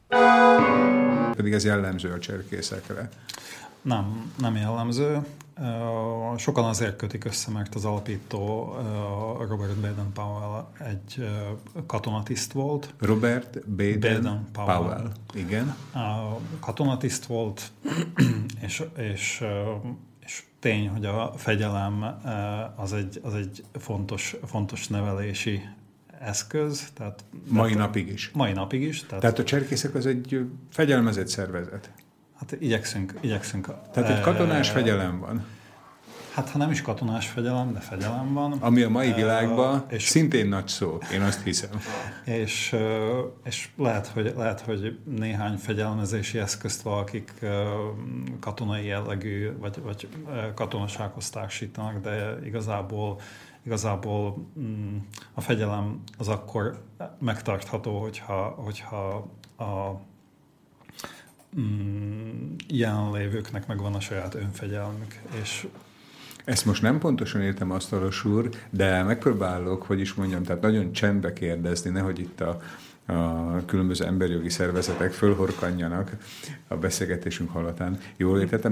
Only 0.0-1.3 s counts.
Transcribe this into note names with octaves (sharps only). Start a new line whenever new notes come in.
A#3 G#4 B4 F#5
D3 G3 B3 C#5
A#2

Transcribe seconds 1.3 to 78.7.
pedig ez jellemző a cserkészekre? Nem, nem jellemző. Sokan azért kötik össze, mert az alapító Robert Baden-Powell egy ö, katonatiszt volt. Robert Baden, Baden Powell. Powell. Powell. Igen. Katonatiszt volt, és, és, és tény, hogy a fegyelem az egy, az egy fontos, fontos nevelési eszköz. Tehát, Mai tehát- napig is. Mai napig is. Tehát, Tehát a cserkészek az egy fegyelmezett szervezet. Hát igyekszünk, igyekszünk. Tehát egy katonás fegyelem van, Hát ha nem is katonás fegyelem, de fegyelem van. ami a mai világban és, szintén nagy szó, én azt hiszem. és, és lehet, hogy, lehet, hogy néhány fegyelmezési eszközt valakik katonai jellegű, vagy, vagy katonasághoz társítanak, de igazából igazából mm, a fegyelem az akkor megtartható, hogyha, hogyha a mm, jelenlévőknek megvan a saját önfegyelmük, és Ezt most nem pontosan értem, Asztalos úr, de megpróbálok, hogy is mondjam, tehát nagyon csendbe kérdezni, nehogy itt a, a különböző emberjogi szervezetek fölhorkanjanak a beszélgetésünk hallatán. Jól értettem?